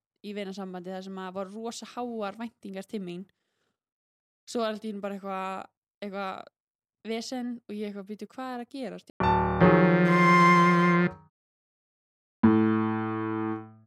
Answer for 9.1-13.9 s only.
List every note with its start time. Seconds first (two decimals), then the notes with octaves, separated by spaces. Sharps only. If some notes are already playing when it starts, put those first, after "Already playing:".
9.20 D1 A5
9.60 D#3 F3 F#3 G#4
10.10 C6
12.43 A2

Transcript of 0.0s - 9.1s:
í vinasambandi þar sem að var rosa háar væntingar til mín. Svo er alltaf bara eitthvað eitthvað vesen og ég eitthvað býtu hvað er að gerast?